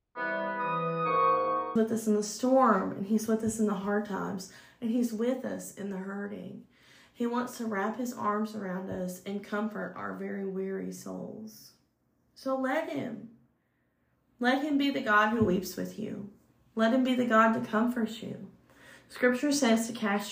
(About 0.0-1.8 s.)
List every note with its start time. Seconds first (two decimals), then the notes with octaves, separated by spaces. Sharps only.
0.16 C3 E3 G3 B3
0.59 E3 D#6
1.05 G#2 A#3 D#4 C#6